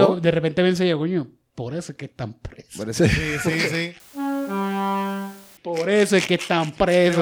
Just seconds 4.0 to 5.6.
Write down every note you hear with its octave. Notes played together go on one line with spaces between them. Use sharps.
C#4
G3